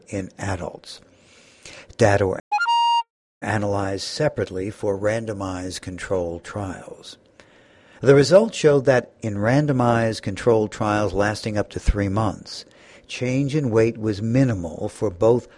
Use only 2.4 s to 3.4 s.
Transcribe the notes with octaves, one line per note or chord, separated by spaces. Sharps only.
G#5
F6
A#5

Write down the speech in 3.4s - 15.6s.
analyzed separately for randomized controlled trials. The results showed that in randomized controlled trials lasting up to three months, change in weight was minimal for both